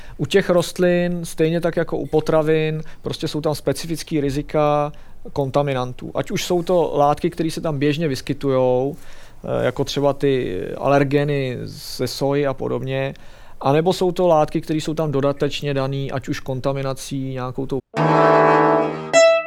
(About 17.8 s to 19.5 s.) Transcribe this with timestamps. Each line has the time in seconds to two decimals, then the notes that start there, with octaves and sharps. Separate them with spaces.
17.97 D#2 D3 E3 A3
19.13 E5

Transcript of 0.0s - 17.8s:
U těch rostlin, stejně tak jako u potravin, prostě jsou tam specifické rizika kontaminantů. Ať už jsou to látky, které se tam běžně vyskytují, eh, jako třeba ty alergeny ze soji a podobně, a nebo jsou to látky, které jsou tam dodatečně dané, ať už kontaminací, nějakou tou